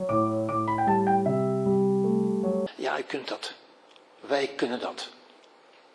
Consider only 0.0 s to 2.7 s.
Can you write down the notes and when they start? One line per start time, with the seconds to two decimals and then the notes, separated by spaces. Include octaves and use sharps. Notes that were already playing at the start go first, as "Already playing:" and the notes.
Already playing: F#3
0.09 A2 D6
0.49 A2 D6
0.68 B5
0.78 G5
0.86 G3 A5
1.07 G5
1.26 C3 E5
1.66 G3
2.04 A3
2.43 F#3